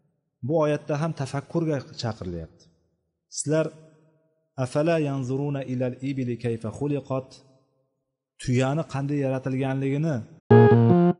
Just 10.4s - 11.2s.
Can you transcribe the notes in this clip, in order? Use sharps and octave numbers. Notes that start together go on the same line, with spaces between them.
A#2 G#4
A#2
F3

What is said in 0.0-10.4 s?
Bu oyatda ham tafakkurga chaqirilyapti. Sizlar afala yanzuruna ilal ibili kayfa xuliqat tuyani qanday yaratilganligini